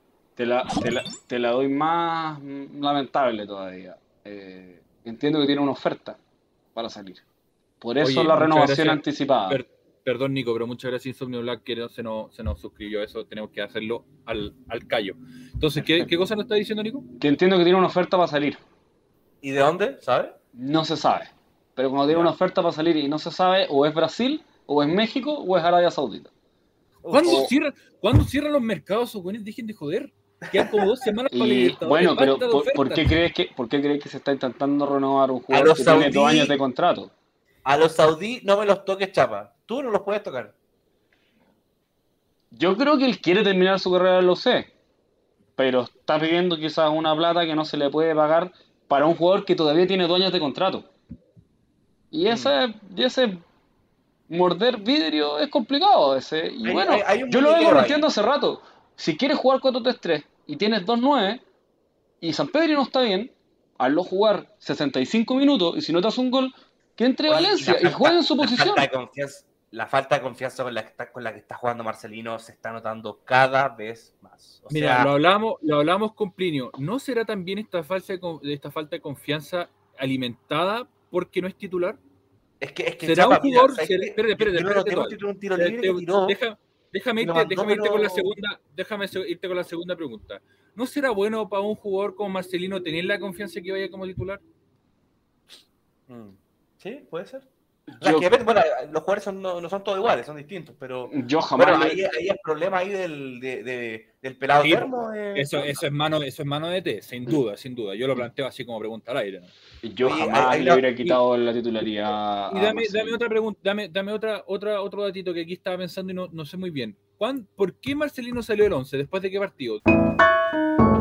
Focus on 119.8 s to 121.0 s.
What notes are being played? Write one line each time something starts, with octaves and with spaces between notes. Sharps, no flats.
A1 E2 E4 D#7
E5 C#6 F#6 G#6 A6
D#4
E1 A1 A3 C#6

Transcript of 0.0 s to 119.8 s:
Te la, te la, doy más lamentable todavía. Eh, entiendo que tiene una oferta para salir. Por eso la renovación anticipada. perdón, Nico, pero muchas gracias, Insomnio Black, que se nos, se nos suscribió. Eso tenemos que hacerlo al, al callo. Entonces, ¿qué, ¿qué, cosa nos está diciendo, Nico? Que entiendo que tiene una oferta para salir. ¿Y de dónde? ¿Sabe? No se sabe. Pero cuando tiene una oferta para salir y no se sabe, o es Brasil, o es México, o es Arabia Saudita. ¿Cuándo, cierran, ¿Cuándo cierran los mercados, o Dejen de joder. Quedan como dos semanas para Bueno, pero ¿por, qué crees que, ¿por qué crees que se está intentando renovar un jugador que tiene dos años de contrato? A los saudí no me los toques, chapa. Tú no los puedes tocar. Yo creo que él quiere terminar su carrera en los C, pero está pidiendo quizás una plata que no se le puede pagar para un jugador que todavía tiene dos años de contrato. Y ese, mm. ese morder vidrio es complicado a veces. Y Hay- bueno, hay- hay un yo lo vengo planteando hace rato. Si quieres jugar 4-3-3 y tienes 2-9 y San Pedro no está bien, hazlo jugar 65 minutos y si no te hace un gol, que entre Oye, Valencia y falta- juegue en su la posición. falta de confianza- la falta de confianza con la, que está, con la que está jugando Marcelino se está notando cada vez más. O Mira, sea, lo hablamos, lo hablamos con Plinio. ¿No será también esta falsa esta falta de confianza alimentada porque no es titular? es que, es que ¿Será Chapa, un jugador? espérate, espérate, espérate, déjame, irte, mandó, déjame irte con la segunda, déjame irte con la segunda pregunta. ¿No será bueno para un jugador como Marcelino tener la confianza que vaya como titular? Mm. Sí, puede ser. O sea, Yo- que depende- bueno, los jugadores son- no, no son todos iguales, son distintos, pero Yo jamás. bueno, ahí, ahí es problema ahí del, de- de- del pelado Sí, termo. eh. Eso, eso es mano, eso es mano de T, sin duda, sin duda. Yo lo planteo así como pregunta al aire. ¿no? Yo Oye, jamás ahí- ahí le la- hubiera quitado la titularidad. Y a dame, dame otra pregunta, dame, dame otra, otra, otro datito que aquí estaba pensando y no, no sé muy bien. ¿Cuán- ¿Por qué Marcelino salió del 11? ¿Después de qué partido?